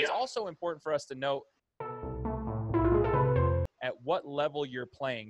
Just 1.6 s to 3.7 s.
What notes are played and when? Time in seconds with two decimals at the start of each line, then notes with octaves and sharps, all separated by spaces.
1.80 B2 A4
2.03 C2
2.25 A3
2.47 A2
2.69 B1 E4
2.85 F4
2.92 G#3 G#4
3.04 A4
3.13 C3 B4
3.36 F2 C5